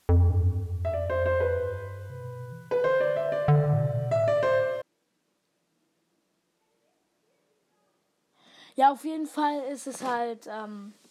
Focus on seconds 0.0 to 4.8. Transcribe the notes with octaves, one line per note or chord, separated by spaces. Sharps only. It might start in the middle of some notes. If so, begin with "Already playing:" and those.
F2
G2
F2
E5
G2
F2 D5
C5
C5
B4
G2
C3
B2
E3
B4
D3 C5
D5
E5
D5
D3
A2
B2
A2 E5
D5
C5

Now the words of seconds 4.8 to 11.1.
Ja, auf jeden Fall ist es halt ähm,